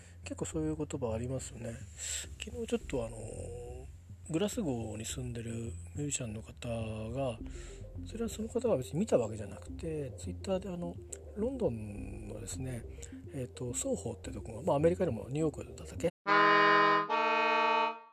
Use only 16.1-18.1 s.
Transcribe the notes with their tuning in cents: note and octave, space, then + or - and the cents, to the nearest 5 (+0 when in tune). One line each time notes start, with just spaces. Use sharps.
E3 -45 G#3 -15 B4 +0
A#3 -40 D#4 +0 A4 +0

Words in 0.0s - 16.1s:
結構そういう言葉ありますよね。昨日ちょっとあのグラスゴーに住んでるミュージシャンの方がそれはその方は別に見たわけじゃなくてツイッターであのロンドンのですねえーと、双方ってとこが、まあ、アメリカでもニューヨークだったっけ？